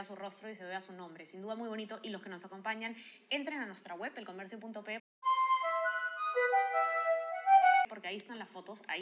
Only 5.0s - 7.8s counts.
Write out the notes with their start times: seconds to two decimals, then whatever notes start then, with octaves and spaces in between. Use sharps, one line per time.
5.23 C6
5.62 E5
5.84 F#6
6.16 D#6
6.35 B4
6.53 G5
6.72 E5
7.31 F#5
7.45 G5
7.61 F#5